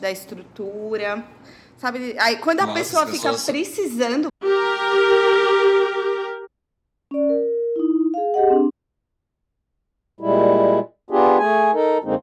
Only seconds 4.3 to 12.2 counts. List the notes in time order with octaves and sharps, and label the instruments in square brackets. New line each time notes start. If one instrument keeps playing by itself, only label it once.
[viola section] G4 A#4
[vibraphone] C#4 D5
A#4
D#4 E4
G#4 F5
G4 G#4 D#5 F#5
C4 D4
[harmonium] A#2 G3 G#3 E4
B3 D4 F4 G4 G#4
A3 G#4 G#5
D#4 A4 A#4
F#2 D3 G#3 A#3 C4 D#4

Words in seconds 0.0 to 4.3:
dar estrutura. Sabe? Aí quando a Nossa, pessoa fica pessoas... precisando